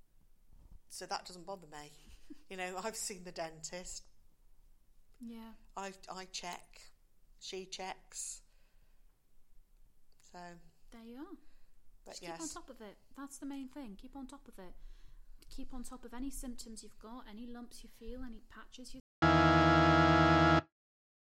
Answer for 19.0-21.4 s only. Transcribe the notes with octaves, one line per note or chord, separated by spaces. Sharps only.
E2 D#3 E4 F5 G#5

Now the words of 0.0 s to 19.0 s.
So that doesn't bother me. you know, I've seen the dentist. yeah, I I check. She checks. So, there you are. But Just keep on top of it. That's the main thing. Keep on top of it. Keep on top of any symptoms you've got, any lumps you feel, any patches you